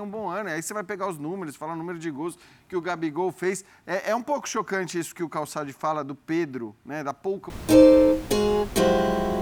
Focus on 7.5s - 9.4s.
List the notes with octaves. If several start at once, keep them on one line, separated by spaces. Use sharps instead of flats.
D#4 E4 A4 A#4 C5 D5
G#3 F#4 G#4 F5
F3 F#3 G#3 E4 F#4 G4